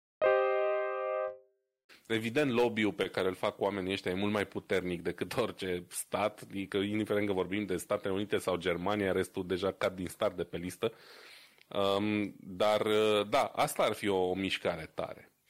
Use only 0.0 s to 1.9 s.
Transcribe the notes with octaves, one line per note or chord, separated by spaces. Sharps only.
G4 C5 D#5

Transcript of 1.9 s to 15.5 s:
evident, lobby-ul pe care îl fac oamenii ăștia e mult mai puternic decât orice stat, adică indiferent că vorbim de Statele Unite sau Germania, restul deja cad din start de pe listă. Um, dar, uh, da, asta ar fi o, o mișcare tare.